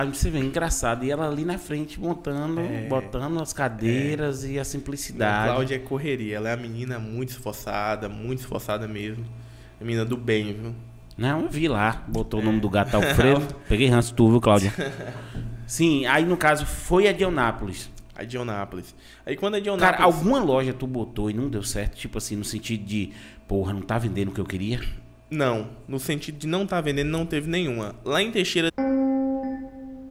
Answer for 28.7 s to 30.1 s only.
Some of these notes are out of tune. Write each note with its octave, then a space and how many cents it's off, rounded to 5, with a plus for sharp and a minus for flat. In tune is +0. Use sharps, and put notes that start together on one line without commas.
C4 +35
C4 +15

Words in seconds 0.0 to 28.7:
você vê, engraçada. E ela ali na frente montando, É. botando as cadeiras e a a simplicidade. Cláudia é correria, ela é a menina muito esforçada, muito esforçada mesmo. A menina do bem, viu? Não, eu vi lá. Botou o nome do gato Alfredo. Peguei ranço tu, viu, Cláudia? Sim, aí no caso foi a de Eunápolis. A Dionápolis. Aí quando a Dionápolis... Cara, alguma loja tu botou e não deu certo? Tipo assim, no sentido de, porra, não tá vendendo o que eu queria? Não, no sentido de não estar vendendo, não teve nenhuma. Lá em Teixeira